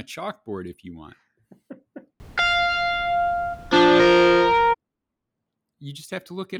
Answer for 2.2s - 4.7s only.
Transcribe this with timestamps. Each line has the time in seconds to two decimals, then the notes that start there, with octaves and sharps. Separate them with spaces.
2.39 F5
3.73 F3 D4
4.00 A#4